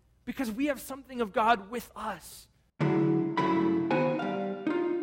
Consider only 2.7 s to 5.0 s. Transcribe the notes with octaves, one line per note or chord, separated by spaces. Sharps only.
D3 F#3 G#3 E4
G2 C#3 F#3 A3 E4 B5
D#3 B3 D#4 F#4 C5 G#5
G3 F5
D#4 F4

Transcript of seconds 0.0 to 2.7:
Because we have something of God with us,